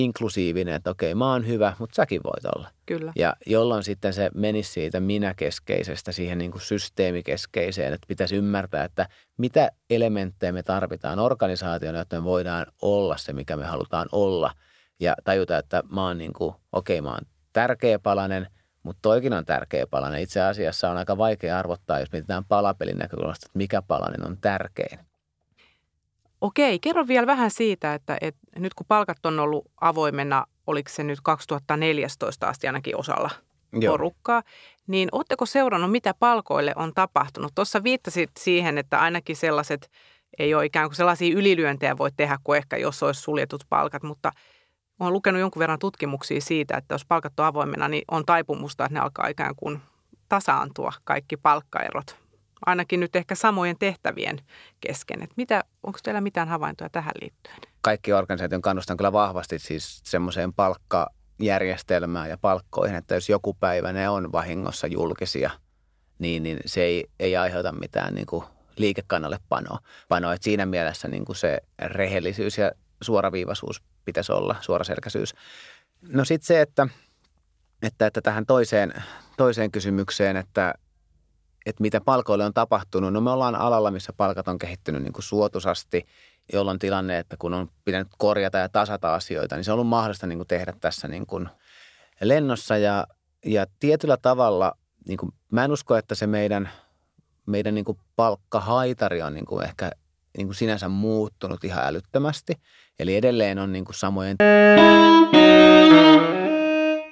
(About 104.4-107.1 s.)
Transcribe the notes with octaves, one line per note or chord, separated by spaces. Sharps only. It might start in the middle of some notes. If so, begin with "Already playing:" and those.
Already playing: G#3
E4
F#3 D#4
E3
D#3
E3
F#3
D#4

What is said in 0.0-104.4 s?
inklusiivinen, että okei, mä oon hyvä, mutta säkin voit olla. Kyllä. Ja jolloin sitten se menisi siitä minäkeskeisestä siihen niin kuin systeemikeskeiseen, että pitäisi ymmärtää, että mitä elementtejä me tarvitaan organisaationa, jotta me voidaan olla se, mikä me halutaan olla– ja tajuta, että mä oon niin kuin, okei, mä oon tärkeä palanen, mutta toikin on tärkeä palanen. Itse asiassa on aika vaikea arvottaa, jos mietitään palapelin näkökulmasta, että mikä palanen on tärkein. Okei, kerro vielä vähän siitä, että, että nyt kun palkat on ollut avoimena, oliko se nyt 2014 asti ainakin osalla Joo. porukkaa, niin oletteko seurannut, mitä palkoille on tapahtunut? Tuossa viittasit siihen, että ainakin sellaiset ei ole ikään kuin sellaisia ylilyöntejä voi tehdä kuin ehkä jos olisi suljetut palkat, mutta– olen lukenut jonkun verran tutkimuksia siitä, että jos palkat on avoimena, niin on taipumusta, että ne alkaa ikään kuin tasaantua kaikki palkkaerot. Ainakin nyt ehkä samojen tehtävien kesken. Että mitä, onko teillä mitään havaintoja tähän liittyen? Kaikki organisaation kannustan kyllä vahvasti siis semmoiseen palkkajärjestelmään ja palkkoihin, että jos joku päivä ne on vahingossa julkisia, niin, niin se ei, ei aiheuta mitään niin kuin liikekannalle panoa. panoa. Että siinä mielessä niin kuin se rehellisyys ja suoraviivaisuus pitäisi olla, suoraselkäisyys. No sitten se, että, että, että tähän toiseen, toiseen kysymykseen, että, että mitä palkoille on tapahtunut. No me ollaan alalla, missä palkat on kehittynyt niin kuin suotusasti, jolloin tilanne, että kun on pitänyt korjata ja tasata asioita, niin se on ollut mahdollista niin kuin tehdä tässä niin kuin lennossa. Ja, ja tietyllä tavalla, niin kuin, mä en usko, että se meidän, meidän niin kuin palkkahaitari on niin kuin ehkä niin kuin sinänsä muuttunut ihan älyttömästi. Eli edelleen on niin kuin samojen